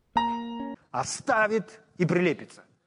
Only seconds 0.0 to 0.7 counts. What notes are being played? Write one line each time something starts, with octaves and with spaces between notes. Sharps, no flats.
A#3 A#5
C#4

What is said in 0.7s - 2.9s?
Оставит и прилепится.